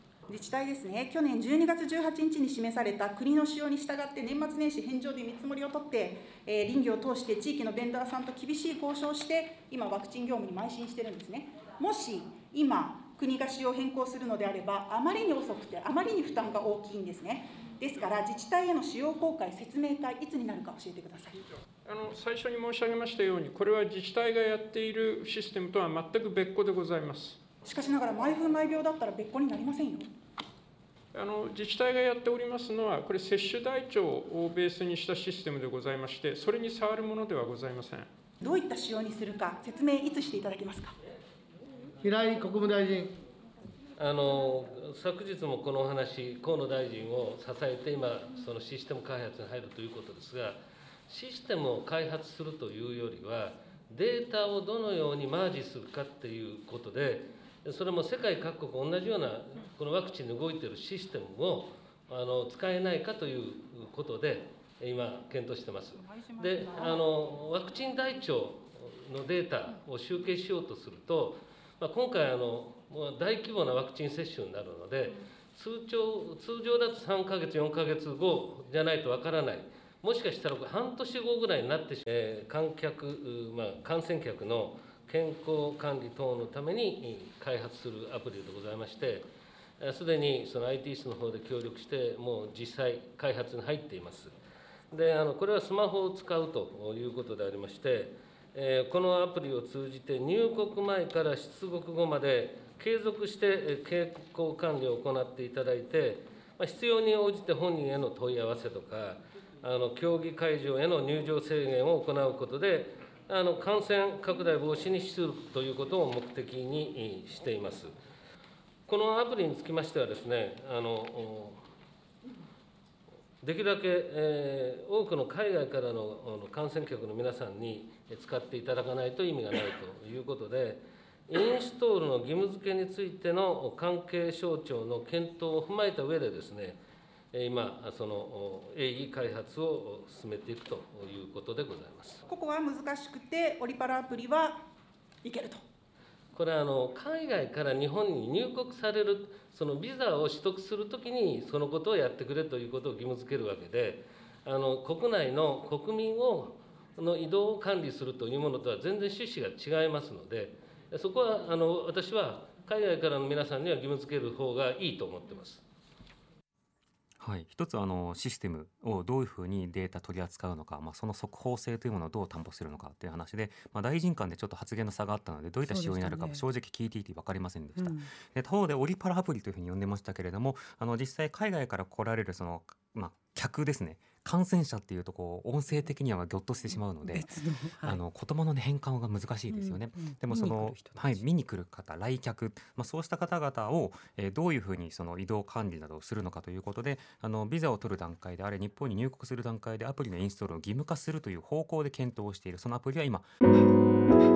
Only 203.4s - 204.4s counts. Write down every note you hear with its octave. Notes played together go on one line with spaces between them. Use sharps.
G#2 F#3 B3
F#3 B3 E4 G#4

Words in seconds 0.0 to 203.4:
自治体ですね、去年12月18日に示された国の仕様に従って、年末年始返上で見積もりを取って、えー、林業を通して地域のベンダーさんと厳しい交渉をして、今、ワクチン業務に邁進してるんですね。もし今、国が仕様を変更するのであれば、あまりに遅くて、あまりに負担が大きいんですね。ですから、自治体への使用公開、説明会、いつになるか教えてくださいあの最初に申し上げましたように、これは自治体がやっているシステムとは全く別個でございます。しかしながら、毎分毎秒だったら別個になりませんよ。あの自治体がやっておりますのは、これ、接種台帳をベースにしたシステムでございまして、それに触るものではございません。どういった仕様にするか、説明、いつしていただけますか？平井国務大臣。あの昨日もこのお話、河野大臣を支えて今、そのシステム開発に入るということですが、システムを開発するというよりは、データをどのようにマージするかっていうことで、それも世界各国同じようなこのワクチンで動いているシステムをあの使えないかということで、今、検討してます。であの、ワクチン台帳のデータを集計しようとすると、まあ、今回あの、大規模なワクチン接種になるので、通常通常だと3か月、4か月後じゃないとわからない、もしかしたら半年後ぐらいになってしまう、えー、観客、まあ、感染客の健康管理等のために開発するアプリでございまして、すでにその IT 室の方で協力して、もう実際、開発に入っています。であのこれはスマホを使うということでありまして、え、このアプリを通じて入国前から出国後まで継続して健康管理を行っていただいて、ま、必要に応じて本人への問い合わせとか、あの競技会場への入場制限を行うことで、あの感染拡大防止に資するということを目的にしています。このアプリにつきましてはですね、あのできるだけ、えー、多くの海外からの感染客の皆さんに使っていただかないと意味がないということで、インストールの義務付けについての関係省庁の検討を踏まえた上でですね、今、その AE 開発を進めていくと いうことでございますここは難しくて、オリパラアプリはいけると。これはあの海外から日本に入国されるそのビザを取得するときにそのことをやってくれということを義務付けるわけであの国内の国民をの移動を管理するというものとは全然趣旨が違いますのでそこはあの私は海外からの皆さんには義務付ける方がいいと思ってます。はい、一つあのシステムをどういうふうにデータ取り扱うのか、まあ、その速報性というものをどう担保するのかという話で、まあ、大臣間でちょっと発言の差があったのでどういった仕様になるか正直聞いていて分かりませんでした。で、ね、他方でオリパラアプリというふうに呼んでましたけれどもあの実際海外から来られるその、まあ、客ですね感染者っていうとこう音声的にはぎょっとしてしまうので、はい、あの言葉の、ね、変換が難しいですよね。うんうん、でもそのはい見に来る方来客、まあ、そうした方々を、えー、どういうふうにその移動管理などをするのかということであのビザを取る段階であれ日本に入国する段階でアプリのインストールを義務化するという方向で検討をしているそのアプリは今、